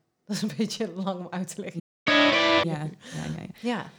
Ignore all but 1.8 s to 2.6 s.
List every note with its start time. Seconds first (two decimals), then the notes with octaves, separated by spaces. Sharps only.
2.08 D4 E4 C#5 D#5
2.33 E4 B4 D5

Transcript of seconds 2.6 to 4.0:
Ja, ja, ja, ja. ja.